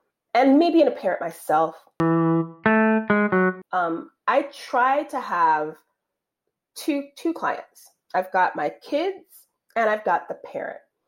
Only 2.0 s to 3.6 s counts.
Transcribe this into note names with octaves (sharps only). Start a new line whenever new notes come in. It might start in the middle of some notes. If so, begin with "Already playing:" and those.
Already playing: E3
A3
G#3
F#3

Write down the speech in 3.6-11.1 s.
um, I try to have two two clients. I've got my kids and I've got the parent.